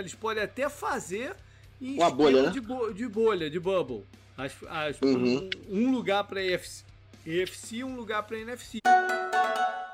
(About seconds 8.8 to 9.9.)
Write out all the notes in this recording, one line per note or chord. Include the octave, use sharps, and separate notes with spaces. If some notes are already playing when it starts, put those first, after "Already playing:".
F#4 F#5
E5
A4 C#5 F#5
E5
F#5